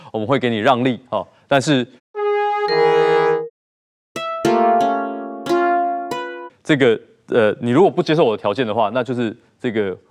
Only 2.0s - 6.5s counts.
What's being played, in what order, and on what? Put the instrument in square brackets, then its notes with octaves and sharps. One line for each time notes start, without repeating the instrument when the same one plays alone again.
[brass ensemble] G#4
[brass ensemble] D#3 E3 G#4 [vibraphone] A#4
[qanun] E5
A3 A#3 F4 G4
C#4
C#4 F4
B4